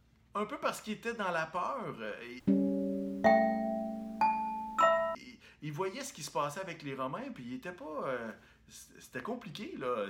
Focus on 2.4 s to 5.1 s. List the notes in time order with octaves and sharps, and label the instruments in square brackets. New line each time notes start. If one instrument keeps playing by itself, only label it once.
[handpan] G3 C#4
[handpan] A3 [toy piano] E5 G5
[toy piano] A5
E5 B5 E6